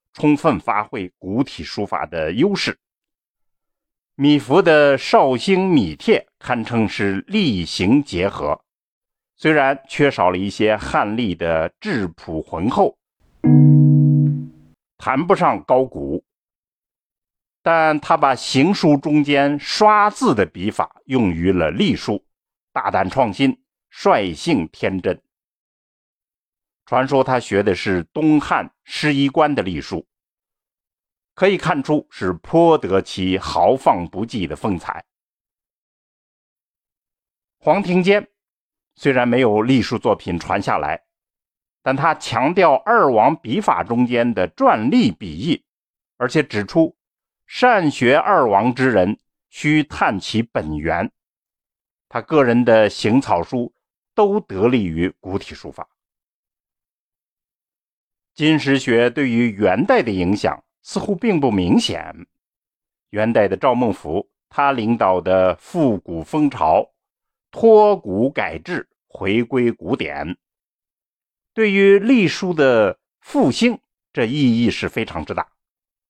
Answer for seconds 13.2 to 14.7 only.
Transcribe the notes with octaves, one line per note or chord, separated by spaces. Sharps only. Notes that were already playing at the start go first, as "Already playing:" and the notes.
D3 B3 D#4